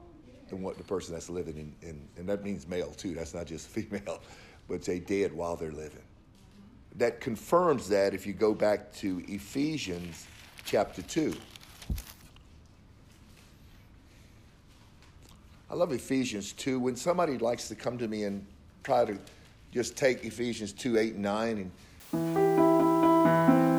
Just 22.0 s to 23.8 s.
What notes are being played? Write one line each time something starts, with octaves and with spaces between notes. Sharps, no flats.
E3
G4
E4
E4
E4
E3
C4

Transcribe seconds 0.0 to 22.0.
Than what the person that's living in, in and that means male too. That's not just female but they dead while they're living. That confirms that if you go back to ephesians chapter 2 i love ephesians 2 when somebody likes to come to me and try to just take ephesians 2 8 and 9 and